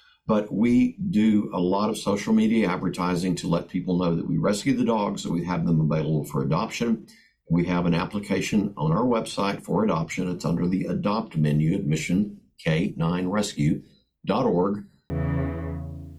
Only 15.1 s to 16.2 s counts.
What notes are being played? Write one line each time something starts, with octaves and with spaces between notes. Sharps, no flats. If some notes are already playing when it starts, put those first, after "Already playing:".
Already playing: E2 C#3 E3